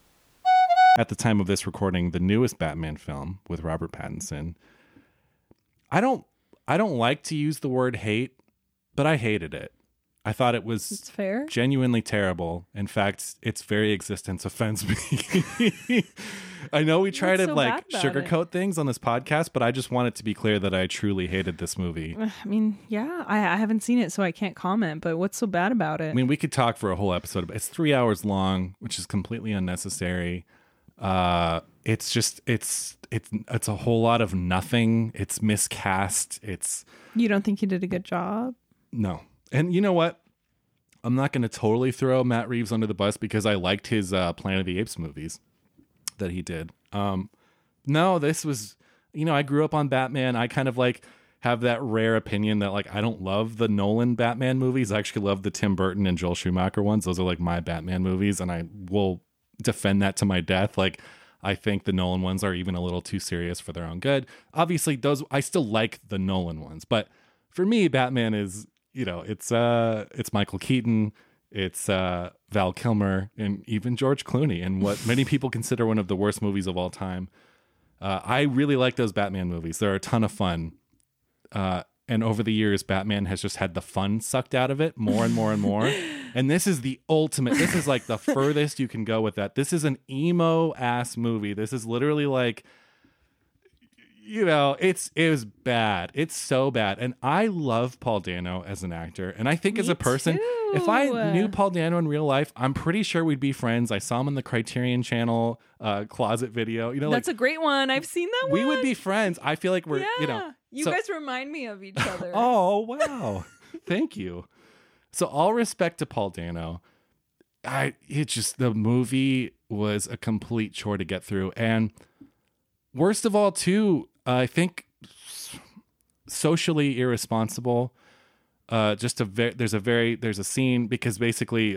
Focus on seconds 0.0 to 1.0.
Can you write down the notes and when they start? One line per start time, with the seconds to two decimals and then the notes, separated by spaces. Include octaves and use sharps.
0.45 F#5
0.68 F5
0.75 F#5